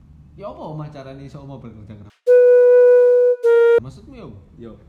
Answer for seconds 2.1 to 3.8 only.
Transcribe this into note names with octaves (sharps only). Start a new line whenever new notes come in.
B4
A#4